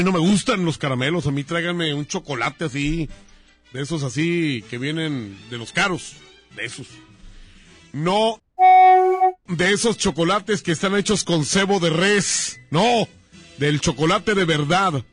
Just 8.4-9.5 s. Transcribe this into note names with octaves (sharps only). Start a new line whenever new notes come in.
F#4 F#5